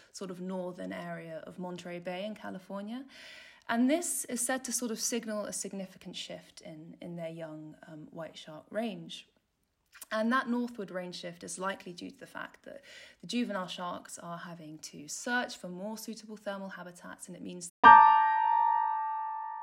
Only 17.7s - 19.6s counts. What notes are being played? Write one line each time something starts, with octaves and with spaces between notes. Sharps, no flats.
A5 A#5 D6 G6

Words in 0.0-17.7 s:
sort of northern area of Monterey Bay in California. And this is said to sort of signal a significant shift in, in their young um, white shark range. And that northward range shift is likely due to the fact that the juvenile sharks are having to search for more suitable thermal habitats, and it means